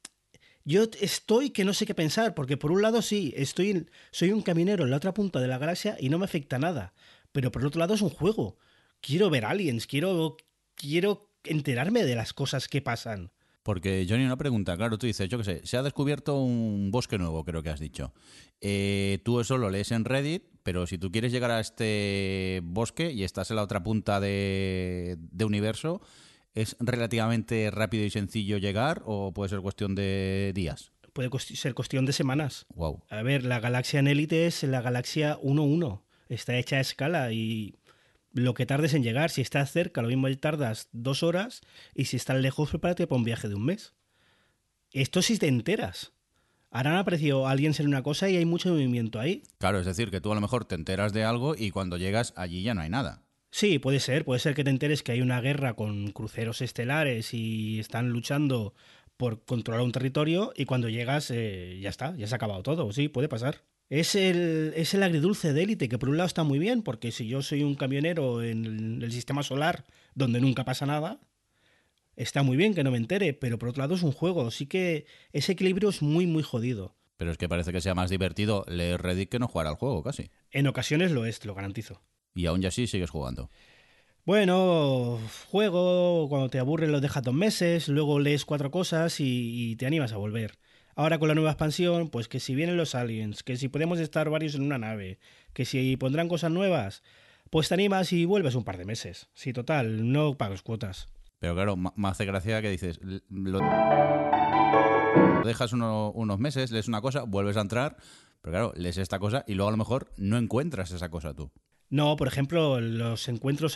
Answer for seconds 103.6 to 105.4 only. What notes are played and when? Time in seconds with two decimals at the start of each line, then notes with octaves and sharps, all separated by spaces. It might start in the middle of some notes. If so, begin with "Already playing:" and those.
Already playing: D2 D3 F#3 A3 G5 B5
103.71 E5 G5
103.91 D5 F#5
104.33 F#5 A5
104.53 G5 B5
104.73 A4 C#5
104.94 A4
105.14 E2 B2 F#3 C#4 B4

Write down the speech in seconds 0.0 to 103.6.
yo estoy que no sé qué pensar, porque por un lado sí, estoy soy un caminero en la otra punta de la galaxia y no me afecta nada. Pero por otro lado es un juego. Quiero ver aliens, quiero, quiero enterarme de las cosas que pasan. Porque, Johnny, una pregunta. Claro, tú dices, yo qué sé, se ha descubierto un bosque nuevo, creo que has dicho. Eh, tú eso lo lees en Reddit, pero si tú quieres llegar a este bosque y estás en la otra punta de, de universo, ¿es relativamente rápido y sencillo llegar o puede ser cuestión de días? Puede ser cuestión de semanas. Wow. A ver, la galaxia en élite es la galaxia 1-1. Está hecha a escala y lo que tardes en llegar, si estás cerca, lo mismo tardas dos horas y si estás lejos, prepárate para un viaje de un mes. Esto sí te enteras. Ahora han aparecido aliens en una cosa y hay mucho movimiento ahí. Claro, es decir, que tú a lo mejor te enteras de algo y cuando llegas allí ya no hay nada. Sí, puede ser, puede ser que te enteres que hay una guerra con cruceros estelares y están luchando por controlar un territorio y cuando llegas eh, ya está, ya se ha acabado todo, sí, puede pasar. Es el, es el agridulce de élite, que por un lado está muy bien, porque si yo soy un camionero en el, el sistema solar donde nunca pasa nada, está muy bien que no me entere, pero por otro lado es un juego, así que ese equilibrio es muy, muy jodido. Pero es que parece que sea más divertido leer Reddit que no jugar al juego, casi. En ocasiones lo es, te lo garantizo. Y aún así sigues jugando. Bueno, juego, cuando te aburres lo dejas dos meses, luego lees cuatro cosas y, y te animas a volver. Ahora con la nueva expansión, pues que si vienen los aliens, que si podemos estar varios en una nave, que si pondrán cosas nuevas, pues te animas y vuelves un par de meses. Sí, total, no pagas cuotas. Pero claro, me hace gracia que dices, lo